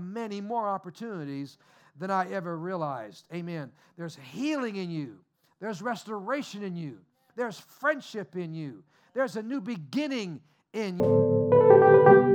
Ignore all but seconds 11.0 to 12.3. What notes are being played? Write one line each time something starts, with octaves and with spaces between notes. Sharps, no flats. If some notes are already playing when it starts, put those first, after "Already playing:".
Already playing: A2 F#3 B3 A4 C5 D5
B4
A4
G4
G4
B4
C3 G3 B3 G4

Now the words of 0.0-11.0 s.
many more opportunities than I ever realized. Amen. There's healing in you, there's restoration in you, there's friendship in you, there's a new beginning in